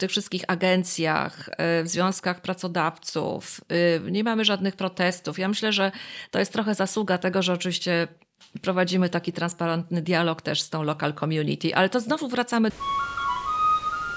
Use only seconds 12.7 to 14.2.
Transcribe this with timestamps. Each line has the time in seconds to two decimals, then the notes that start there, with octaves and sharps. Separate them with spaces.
12.80 C#6
12.99 F6
13.18 C#6
13.28 B5
13.36 C#6
13.46 D#6
13.92 F6